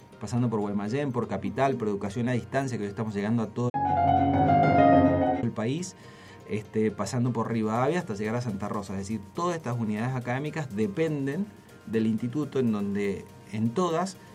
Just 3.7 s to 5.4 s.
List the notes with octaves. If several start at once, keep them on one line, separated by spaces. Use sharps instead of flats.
F#1 G#5
F#1 F#5
F5
C#2 F#5
C#2
G#1 F#5
G#1 F5
F#1 F5
F#1 D#5
F2 D#5
F2
F#5